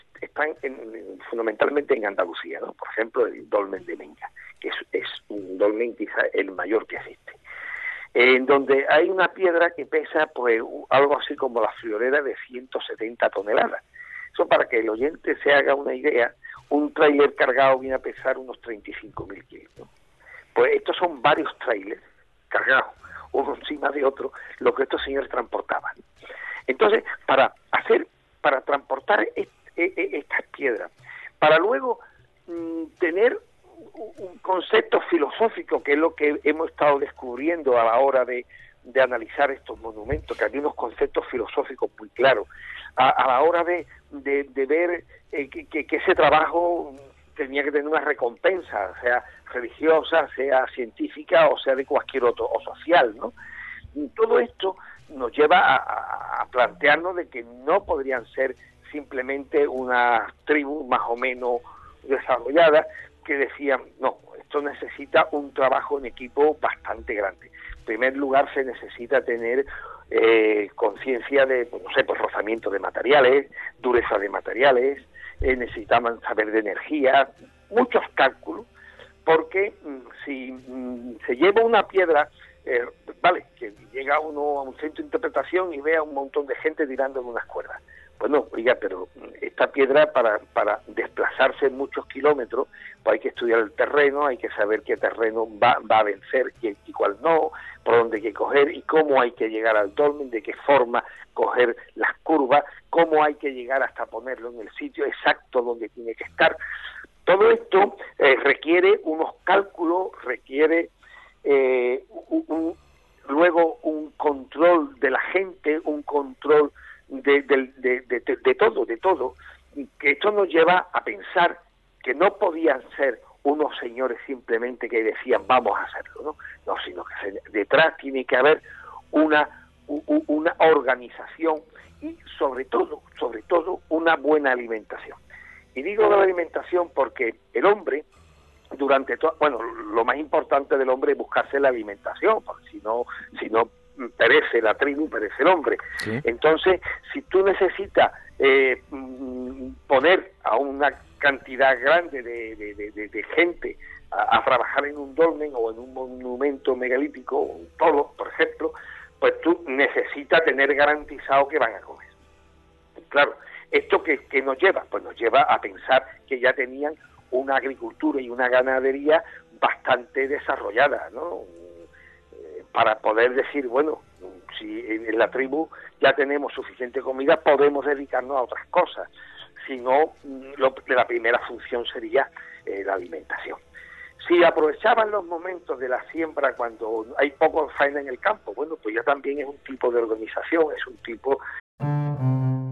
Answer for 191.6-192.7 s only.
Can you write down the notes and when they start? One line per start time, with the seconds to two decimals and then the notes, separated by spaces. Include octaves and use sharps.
191.80 D3
192.18 C3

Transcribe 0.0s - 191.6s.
están fundamentalmente en Andalucía, ¿no? Por ejemplo, el dolmen de Menga, que es, un dolmen quizá el mayor que existe en donde hay una piedra que pesa pues algo así como la friolera de 170 toneladas. Eso para que el oyente se haga una idea, un tráiler cargado viene a pesar unos 35.000 kilos. Pues estos son varios trailers cargados uno encima de otro, lo que estos señores transportaban. Entonces, para hacer, para transportar e, e, estas piedras, para luego mm, tener un concepto filosófico, que es lo que hemos estado descubriendo a la hora de, analizar estos monumentos, que hay unos conceptos filosóficos muy claros, a, la hora de, ver eh, que, ese trabajo tenía que tener una recompensa, sea religiosa, sea científica o sea de cualquier otro, o social, ¿no? todo esto nos lleva a, plantearnos de que no podrían ser simplemente una tribu más o menos desarrollada que decían, no, esto necesita un trabajo en equipo bastante grande. En primer lugar, se necesita tener eh, conciencia de, no sé, pues rozamiento de materiales, dureza de materiales, eh, necesitaban saber de energía, muchos cálculos, porque mm, si mm, se lleva una piedra, eh, vale, que llega uno a un centro de interpretación y ve a un montón de gente tirando en unas cuerdas. Bueno, oiga, pero esta piedra para, para desplazarse muchos kilómetros, pues hay que estudiar el terreno, hay que saber qué terreno va, va a vencer y, y cuál no, por dónde hay que coger y cómo hay que llegar al dolmen, de qué forma coger las curvas, cómo hay que llegar hasta ponerlo en el sitio exacto donde tiene que estar. Todo esto eh, requiere unos cálculos, requiere eh, luego un control de la gente, un control de, de, todo, de todo, que esto nos lleva a pensar que no podían ser unos señores simplemente que decían vamos a hacerlo, ¿no? No, sino que detrás tiene que haber una, una organización y sobre todo, sobre todo, una buena alimentación. Y digo la alimentación porque el hombre, durante todo, bueno, lo más importante del hombre es buscarse la alimentación, porque si no, si no perece la tribu, perece el hombre. Entonces, si tú necesitas eh, mm, poner a una cantidad grande de, gente a, trabajar en un dolmen o en un monumento megalítico, o un tolo, por ejemplo, pues tú necesitas tener garantizado que van a comer. Claro, ¿esto qué, qué nos lleva? Pues nos lleva a pensar que ya tenían una agricultura y una ganadería bastante desarrollada, ¿no? para poder decir, bueno, si en la tribu ya tenemos suficiente comida, podemos dedicarnos a otras cosas. Si no, mm, la primera función sería eh, la alimentación. Si aprovechaban los momentos de la siembra cuando hay poco faena en el campo, bueno, pues ya también es un tipo de organización, es un tipo,